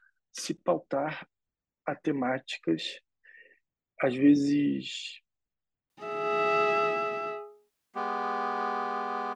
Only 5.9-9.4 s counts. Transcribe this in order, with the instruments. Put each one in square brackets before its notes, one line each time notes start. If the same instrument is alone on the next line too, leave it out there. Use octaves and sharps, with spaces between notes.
[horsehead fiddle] G#4 E5
[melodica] G#3 B3 G4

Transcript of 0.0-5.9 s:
se pautar a temáticas, às vezes